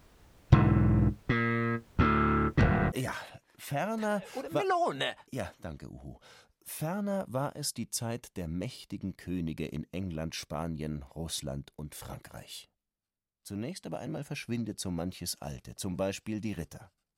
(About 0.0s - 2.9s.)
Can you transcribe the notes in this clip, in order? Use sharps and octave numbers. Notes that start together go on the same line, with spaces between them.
B1 G#2 D3 E3
A#2
D2 A2
D1 G#1 G2 A#2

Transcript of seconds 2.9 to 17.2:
Ja, ferner Oder Melone. Ja, danke, Uhu. Ferner war es die Zeit der mächtigen Könige in England, Spanien, Russland und Frankreich. Zunächst aber einmal verschwindet so manches Alte, zum Beispiel die Ritter.